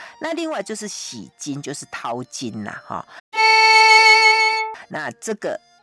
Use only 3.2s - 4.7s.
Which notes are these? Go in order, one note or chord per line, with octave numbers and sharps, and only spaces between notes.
A4 C#7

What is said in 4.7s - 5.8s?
那这个。